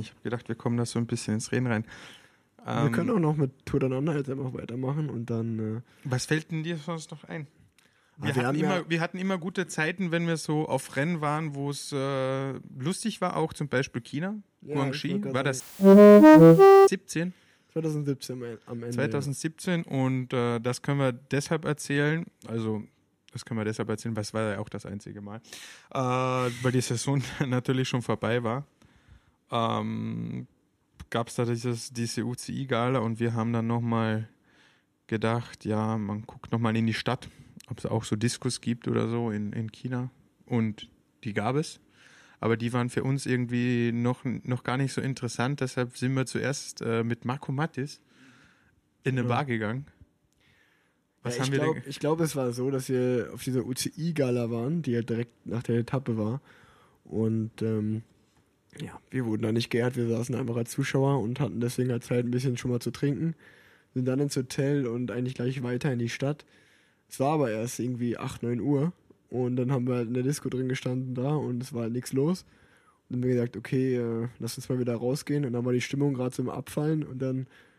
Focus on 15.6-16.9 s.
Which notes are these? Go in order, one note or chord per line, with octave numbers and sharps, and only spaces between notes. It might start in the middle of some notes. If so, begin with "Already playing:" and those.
G3
G#3
D#4
E3
G4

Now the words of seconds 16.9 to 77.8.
sagen, 17? 2017 am Ende. 2017 und äh, das können wir deshalb erzählen, also das können wir deshalb erzählen, weil es war ja auch das einzige Mal, äh, weil die Saison natürlich schon vorbei war. Ähm, Gab es da dieses, diese UCI-Gala und wir haben dann nochmal gedacht, ja, man guckt nochmal in die Stadt, ob es auch so Diskos gibt oder so in, in China und die gab es. Aber die waren für uns irgendwie noch, noch gar nicht so interessant, deshalb sind wir zuerst äh, mit Marco Mattis in eine Ja. Bar gegangen. Was ja, haben ich wir glaube, denn? ich glaub, es war so, dass wir auf dieser UCI-Gala waren, die ja direkt nach der Etappe war. Und ähm, ja, wir wurden da nicht geehrt, wir saßen einfach als Zuschauer und hatten deswegen halt Zeit, ein bisschen schon mal zu trinken. Sind dann ins Hotel und eigentlich gleich weiter in die Stadt. Es war aber erst irgendwie 8, 9 Uhr. Und dann haben wir halt in der Disco drin gestanden da und es war halt nichts los. Und dann haben wir gesagt, okay, äh, lass uns mal wieder rausgehen. Und dann war die Stimmung gerade im Abfallen und dann